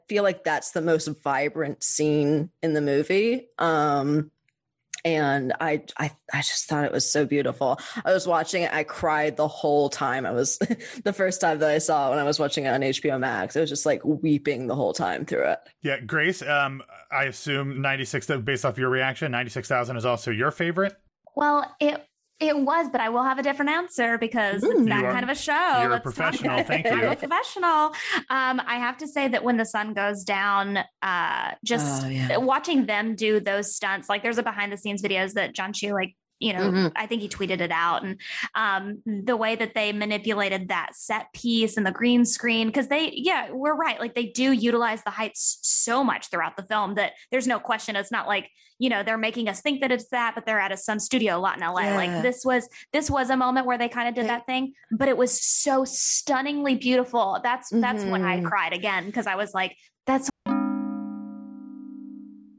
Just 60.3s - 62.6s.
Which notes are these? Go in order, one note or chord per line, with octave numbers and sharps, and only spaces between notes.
G#3 C4 D4